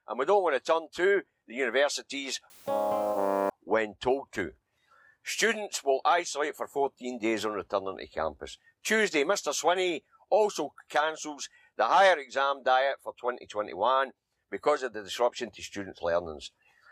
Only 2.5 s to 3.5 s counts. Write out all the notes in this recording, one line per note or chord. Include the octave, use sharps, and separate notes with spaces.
G#2 C#4
C4
G2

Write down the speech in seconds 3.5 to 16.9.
when told to. Students will isolate for 14 days on returning to campus. Tuesday, Mr Swinney also cancels the higher exam diet for 2021 because of the disruption to students' learnings.